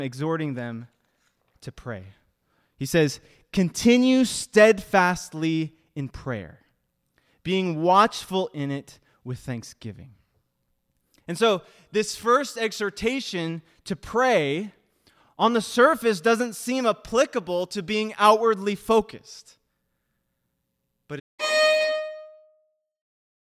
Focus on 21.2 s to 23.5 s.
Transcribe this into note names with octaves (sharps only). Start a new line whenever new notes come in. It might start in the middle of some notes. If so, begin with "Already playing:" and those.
D#5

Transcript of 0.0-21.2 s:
exhorting them to pray. He says, Continue steadfastly in prayer, being watchful in it with thanksgiving. And so, this first exhortation to pray on the surface doesn't seem applicable to being outwardly focused, but